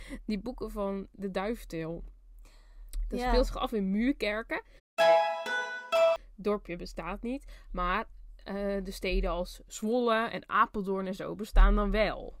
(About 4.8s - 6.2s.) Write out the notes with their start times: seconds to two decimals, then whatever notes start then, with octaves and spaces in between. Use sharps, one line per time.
4.98 E5 G#5 B5
5.46 B4
5.92 E5 B5 D6